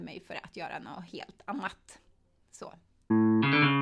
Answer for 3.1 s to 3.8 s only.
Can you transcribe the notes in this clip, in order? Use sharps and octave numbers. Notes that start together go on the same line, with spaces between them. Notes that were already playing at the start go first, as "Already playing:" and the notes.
Already playing: A2
C#3
D3
C#3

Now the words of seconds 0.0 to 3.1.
mig för att göra något helt annat. Så.